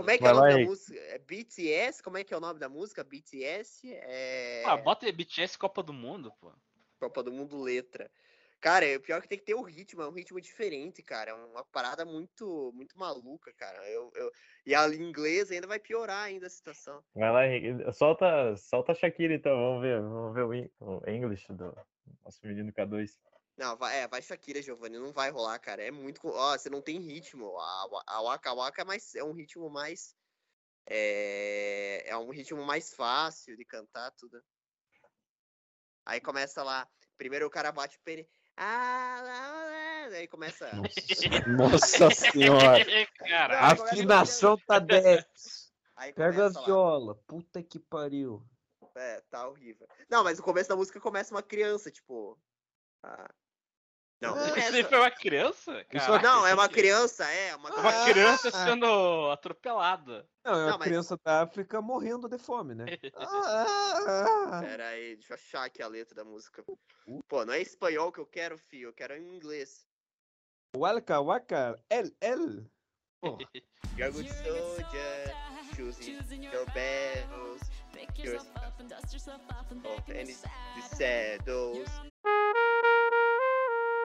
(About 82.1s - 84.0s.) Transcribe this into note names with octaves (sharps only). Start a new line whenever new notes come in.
G#4
A#4
A#4
A#4
C5
A#4